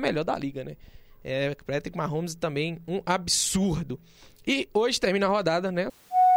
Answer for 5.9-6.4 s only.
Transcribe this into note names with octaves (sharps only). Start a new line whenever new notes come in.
F#5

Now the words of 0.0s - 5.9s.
melhor da liga, né? É, Patrick Mahomes também um absurdo. E hoje termina a rodada, né?